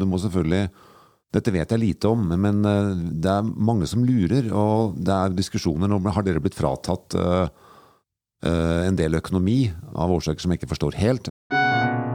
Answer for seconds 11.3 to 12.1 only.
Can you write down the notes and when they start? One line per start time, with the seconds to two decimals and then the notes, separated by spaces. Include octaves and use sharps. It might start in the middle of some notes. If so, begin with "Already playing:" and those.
11.52 C#3 F#5
11.62 B2
11.71 A#2
11.81 B2